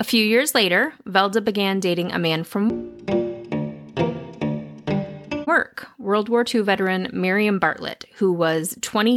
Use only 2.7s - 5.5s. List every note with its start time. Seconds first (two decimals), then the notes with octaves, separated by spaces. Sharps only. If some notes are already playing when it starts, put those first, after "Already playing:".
Already playing: A#1 D4
3.08 A#2 G3
3.52 D2
3.97 C3 E3 A#3
4.42 D2
4.88 D3 G3
5.32 D4